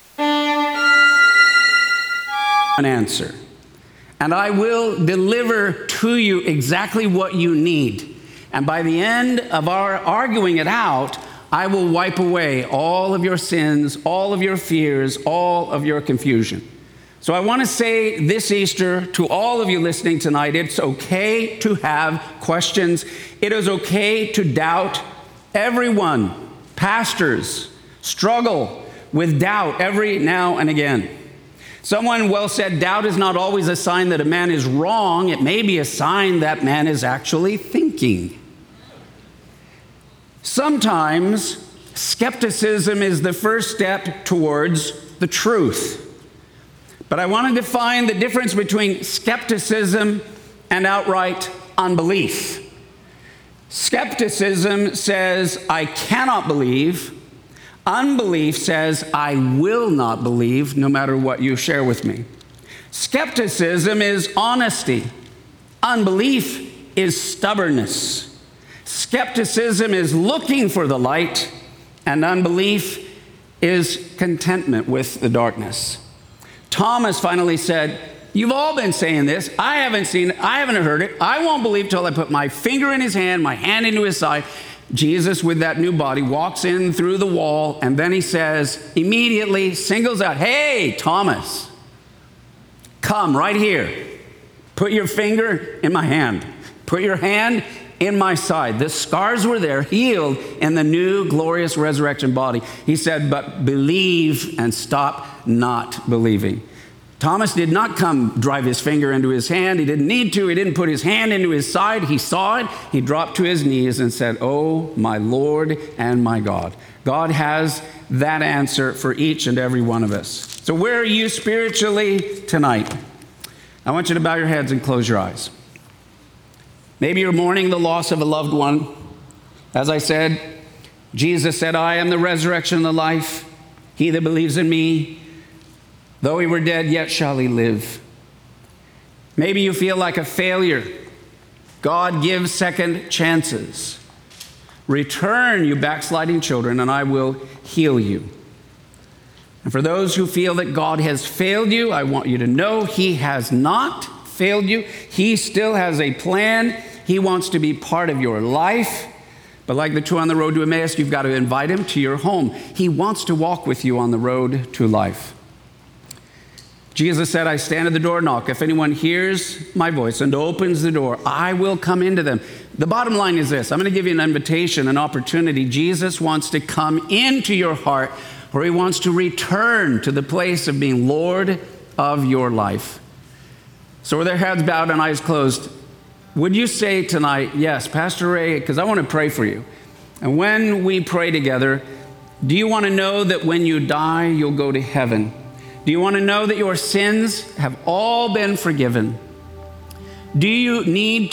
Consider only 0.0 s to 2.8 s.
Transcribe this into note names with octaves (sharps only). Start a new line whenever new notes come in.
D4
F6 B6
G#5 D6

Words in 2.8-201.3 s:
an answer. And I will deliver to you exactly what you need. And by the end of our arguing it out, I will wipe away all of your sins, all of your fears, all of your confusion. So I want to say this Easter to all of you listening tonight it's okay to have questions. It is okay to doubt. Everyone, pastors, struggle with doubt every now and again. Someone well said, doubt is not always a sign that a man is wrong, it may be a sign that man is actually thinking. Sometimes skepticism is the first step towards the truth. But I want to define the difference between skepticism and outright unbelief. Skepticism says, I cannot believe. Unbelief says, I will not believe no matter what you share with me. Skepticism is honesty, unbelief is stubbornness. Skepticism is looking for the light, and unbelief is contentment with the darkness. Thomas finally said, You've all been saying this. I haven't seen it. I haven't heard it. I won't believe till I put my finger in his hand, my hand into his side. Jesus, with that new body, walks in through the wall, and then he says, immediately singles out, Hey, Thomas, come right here. Put your finger in my hand. Put your hand in my side. The scars were there, healed in the new glorious resurrection body. He said, But believe and stop not believing. Thomas did not come drive his finger into his hand. He didn't need to. He didn't put his hand into his side. He saw it. He dropped to his knees and said, Oh, my Lord and my God. God has that answer for each and every one of us. So, where are you spiritually tonight? I want you to bow your heads and close your eyes. Maybe you're mourning the loss of a loved one. As I said, Jesus said, I am the resurrection and the life. He that believes in me, though he were dead, yet shall he live. Maybe you feel like a failure. God gives second chances. Return, you backsliding children, and I will heal you. And for those who feel that God has failed you, I want you to know He has not failed you. He still has a plan he wants to be part of your life. But like the two on the road to Emmaus, you've got to invite him to your home. He wants to walk with you on the road to life. Jesus said, I stand at the door and knock. If anyone hears my voice and opens the door, I will come into them. The bottom line is this I'm going to give you an invitation, an opportunity. Jesus wants to come into your heart, or he wants to return to the place of being Lord of your life. So, with their heads bowed and eyes closed, would you say tonight, yes, Pastor Ray, because I want to pray for you. And when we pray together, do you want to know that when you die, you'll go to heaven? Do you want to know that your sins have all been forgiven? Do you need